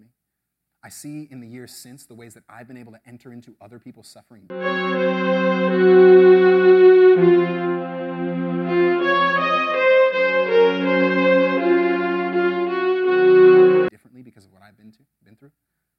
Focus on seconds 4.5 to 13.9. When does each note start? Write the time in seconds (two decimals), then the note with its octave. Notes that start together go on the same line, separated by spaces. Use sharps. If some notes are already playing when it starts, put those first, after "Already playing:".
Already playing: F#3 C4
4.62 C#5
4.98 C5
5.72 F#4
7.19 F3 C4 F4
8.66 F4
9.03 C#5
9.40 D#5
9.76 C5
10.13 F#3 C#4 C5
10.50 A#4
10.87 C5
11.60 F4
12.33 F4
12.70 F#4
13.06 D#3 F#3 C4 F#4